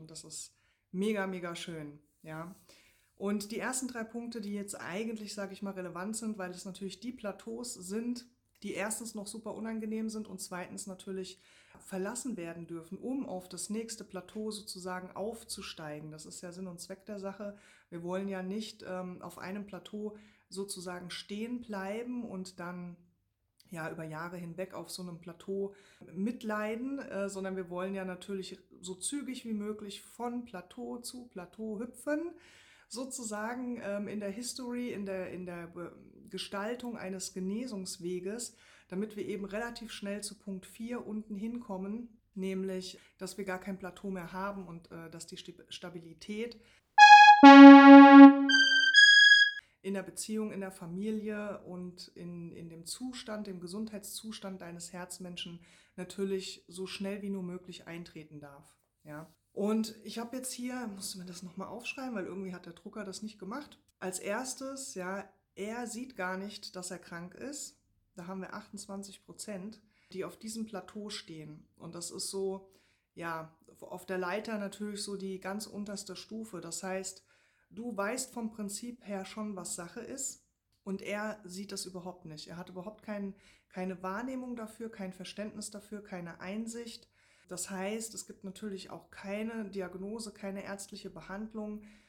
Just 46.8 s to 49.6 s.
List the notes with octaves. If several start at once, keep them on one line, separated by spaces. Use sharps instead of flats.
G#5
C#4
G6
G#6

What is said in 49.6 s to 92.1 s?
in der Beziehung, in der Familie und in, in dem Zustand, dem Gesundheitszustand deines Herzmenschen natürlich so schnell wie nur möglich eintreten darf. Ja. Und ich habe jetzt hier, musste mir das nochmal aufschreiben, weil irgendwie hat der Drucker das nicht gemacht. Als erstes, ja, er sieht gar nicht, dass er krank ist. Da haben wir 28 Prozent, die auf diesem Plateau stehen. Und das ist so, ja, auf der Leiter natürlich so die ganz unterste Stufe. Das heißt, du weißt vom Prinzip her schon, was Sache ist. Und er sieht das überhaupt nicht. Er hat überhaupt kein, keine Wahrnehmung dafür, kein Verständnis dafür, keine Einsicht. Das heißt, es gibt natürlich auch keine Diagnose, keine ärztliche Behandlung,